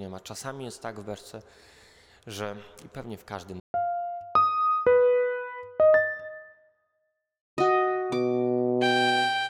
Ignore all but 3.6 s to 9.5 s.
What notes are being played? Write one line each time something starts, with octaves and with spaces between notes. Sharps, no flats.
F5
D#6
B4
D#5
A6
F#4 D#5
B2 D6
G5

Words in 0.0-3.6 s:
nie ma. Czasami jest tak w beczce, że i pewnie w każdym